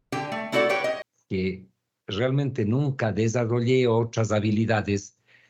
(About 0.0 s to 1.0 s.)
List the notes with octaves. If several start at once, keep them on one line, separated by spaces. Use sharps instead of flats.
D3 G4 G5
A3
A3 E4 F#4 A4 D5 F#5
G4 B4 C#5 G5
D#5